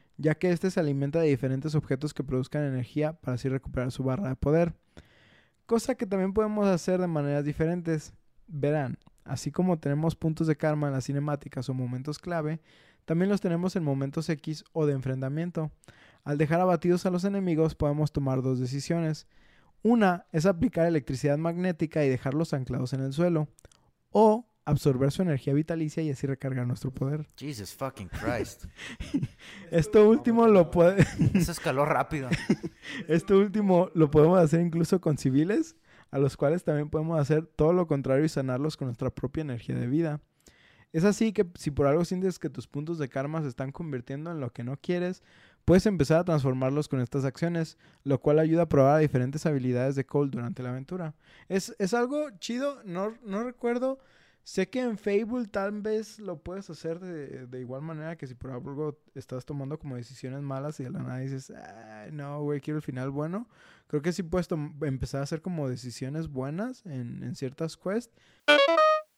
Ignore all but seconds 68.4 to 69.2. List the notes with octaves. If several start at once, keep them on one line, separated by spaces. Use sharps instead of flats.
D4
C#5
E4
D#5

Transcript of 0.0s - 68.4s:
ya que éste se alimenta de diferentes objetos que produzcan energía para así recuperar su barra de poder. Cosa que también podemos hacer de maneras diferentes. Verán, así como tenemos puntos de karma en las cinemáticas o momentos clave, también los tenemos en momentos X o de enfrentamiento. Al dejar abatidos a los enemigos podemos tomar dos decisiones. Una es aplicar electricidad magnética y dejarlos anclados en el suelo. O absorber su energía vitalicia y así recargar nuestro poder. Jesus fucking Christ. Esto último lo puede, Eso escaló rápido. esto último lo podemos hacer incluso con civiles, a los cuales también podemos hacer todo lo contrario y sanarlos con nuestra propia energía de vida. Es así que si por algo sientes que tus puntos de karma se están convirtiendo en lo que no quieres, puedes empezar a transformarlos con estas acciones, lo cual ayuda a probar diferentes habilidades de Cole durante la aventura. Es, es algo chido, no, no recuerdo. Sé que en Fable tal vez lo puedes hacer de, de igual manera que si por algo estás tomando como decisiones malas y de la nada dices, "Ay, no, güey, quiero el final bueno. Creo que sí puedes empezar a hacer como decisiones buenas en, en ciertas quests,